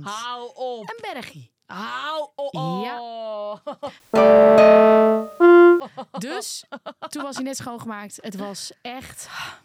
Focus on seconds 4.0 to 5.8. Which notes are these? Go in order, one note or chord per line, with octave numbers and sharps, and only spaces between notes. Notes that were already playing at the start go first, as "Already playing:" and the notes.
G3 A3 D5
D#5
F4